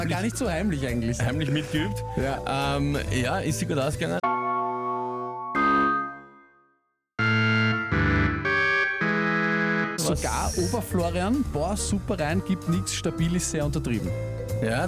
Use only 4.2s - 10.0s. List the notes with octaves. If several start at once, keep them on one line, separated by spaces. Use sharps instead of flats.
B2 F5 A5 C#6
C#2 D#6 G6 C7
A2 F5
D2 G2 E3
G4 C#5
E3 G#3